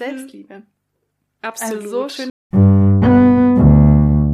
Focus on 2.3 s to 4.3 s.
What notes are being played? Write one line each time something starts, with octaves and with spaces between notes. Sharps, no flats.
G2
B3
D2